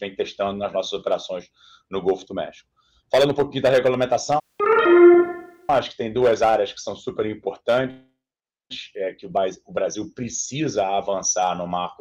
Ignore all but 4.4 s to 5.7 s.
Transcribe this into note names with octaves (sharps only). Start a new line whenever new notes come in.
G#4
A4
A#4
D#5
F4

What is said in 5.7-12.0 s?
acho que tem duas áreas que são super importantes, é, que o Brasil precisa avançar no marco